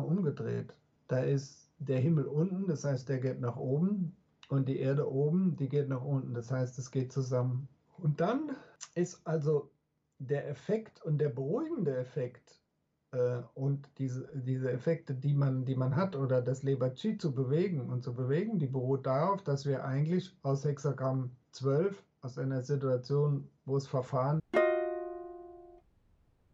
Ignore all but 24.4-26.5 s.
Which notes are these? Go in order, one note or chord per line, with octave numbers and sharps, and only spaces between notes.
F4 F#4 D#5